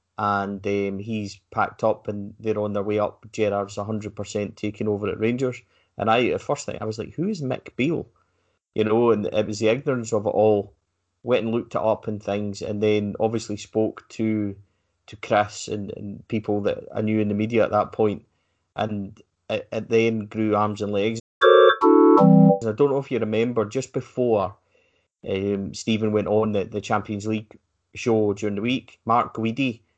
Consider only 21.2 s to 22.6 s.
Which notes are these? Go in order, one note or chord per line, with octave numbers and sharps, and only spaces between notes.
F#4 A4 A#4 C5 C#5 D6
D4 E4 F#4 A4
E3 G3 C4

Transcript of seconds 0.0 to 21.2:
and um, he's packed up and they're on their way up. Gerrard's 100% taking over at Rangers. And I, at first I was like, who is Mick Beale? You know, and it was the ignorance of it all. Went and looked it up and things, and then obviously spoke to to Chris and, and people that I knew in the media at that point, and it, it then grew arms and legs.